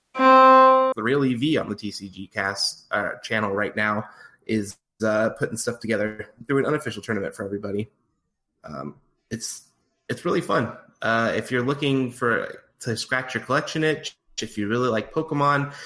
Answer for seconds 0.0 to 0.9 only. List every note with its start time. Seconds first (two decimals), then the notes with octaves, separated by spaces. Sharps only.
0.17 C4